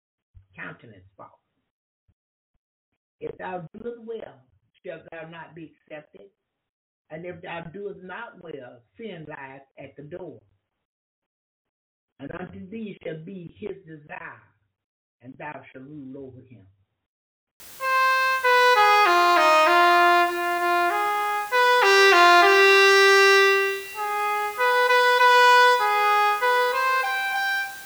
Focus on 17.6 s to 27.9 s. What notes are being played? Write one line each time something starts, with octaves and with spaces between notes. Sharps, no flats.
C5
B4
G#4
F4
D#4
F4
F4
F4
G#4
B4
G4
F4
G4
G#4
B4
B4
B4
G#4
B4
C5
G5
G5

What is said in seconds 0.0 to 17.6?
Countenance fallen. If thou doest well, shalt thou not be accepted. And if thou doest not well, sin lies at the door. And unto thee shall be his desire, and thou shalt rule over him.